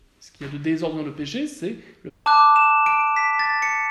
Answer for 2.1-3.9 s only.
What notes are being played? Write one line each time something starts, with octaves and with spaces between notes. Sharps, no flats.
A5 D6 F#6
E7
D7
B6
A6
C#7